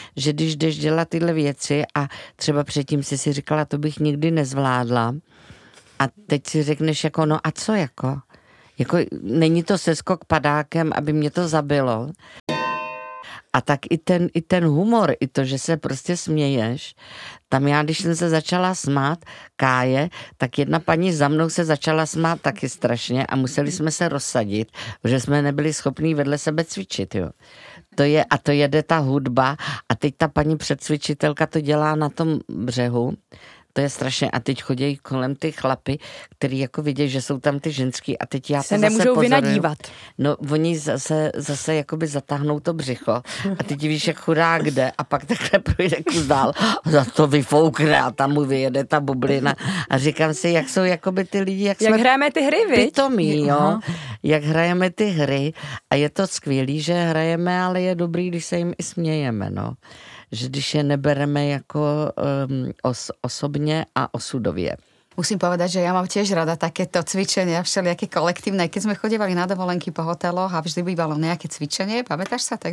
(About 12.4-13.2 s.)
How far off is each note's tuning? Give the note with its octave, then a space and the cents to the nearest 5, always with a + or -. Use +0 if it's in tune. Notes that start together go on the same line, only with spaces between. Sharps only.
C5 -25 D#5 +0 A5 +45